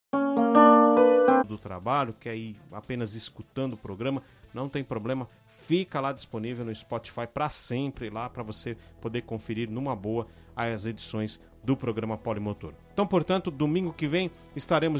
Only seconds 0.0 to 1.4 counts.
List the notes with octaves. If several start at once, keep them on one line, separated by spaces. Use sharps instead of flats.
C#4
A#3
D4
B4
C4